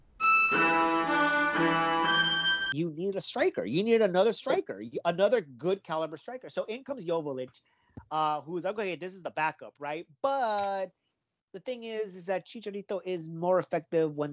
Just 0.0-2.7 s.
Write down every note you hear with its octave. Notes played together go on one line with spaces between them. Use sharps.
E6
E3
D4
E3
G6